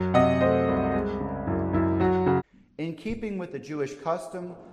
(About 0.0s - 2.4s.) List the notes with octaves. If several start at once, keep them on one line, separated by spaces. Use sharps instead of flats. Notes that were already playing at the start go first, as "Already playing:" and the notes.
Already playing: F#2 F#3
C3 D#5 F#5
A3 C5 D#5
C2
G#3
C#3
F#2 E4
F#2 E4
F#3 F#4
C#3 F#4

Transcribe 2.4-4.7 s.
In keeping with the Jewish custom,